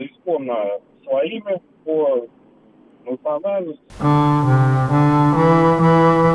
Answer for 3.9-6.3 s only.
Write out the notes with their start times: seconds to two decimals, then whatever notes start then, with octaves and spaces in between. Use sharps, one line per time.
4.01 D3
4.46 C3
4.91 D3
5.36 E3
5.81 E3